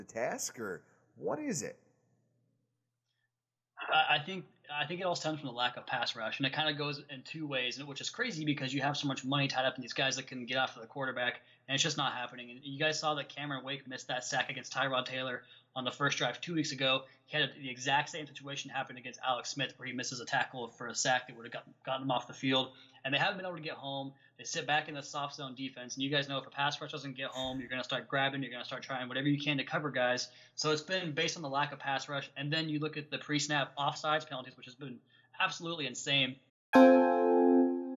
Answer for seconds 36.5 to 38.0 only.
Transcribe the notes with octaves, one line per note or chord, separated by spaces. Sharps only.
C4 F4 A4 G5 G#5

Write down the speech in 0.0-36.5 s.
the task, or what is it? I think I think it all stems from the lack of pass rush, and it kind of goes in two ways, which is crazy because you have so much money tied up in these guys that can get after the quarterback, and it's just not happening. And you guys saw that Cameron Wake missed that sack against Tyrod Taylor on the first drive two weeks ago. He had the exact same situation happen against Alex Smith, where he misses a tackle for a sack that would have got, gotten him off the field. And they haven't been able to get home. They sit back in the soft zone defense, and you guys know if a pass rush doesn't get home, you're going to start grabbing, you're going to start trying whatever you can to cover guys. So it's been based on the lack of pass rush, and then you look at the pre-snap offsides penalties, which has been absolutely insane.